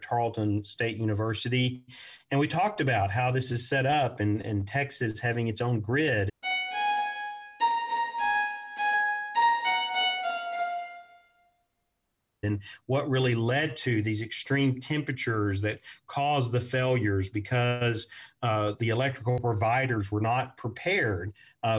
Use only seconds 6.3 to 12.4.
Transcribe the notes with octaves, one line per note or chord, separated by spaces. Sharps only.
F#5
G#5
A#5
A#5
G#5
G#5
A#5
F#5
F#5
F5
F5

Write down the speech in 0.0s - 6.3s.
Tarleton State University. And we talked about how this is set up and, and Texas having its own grid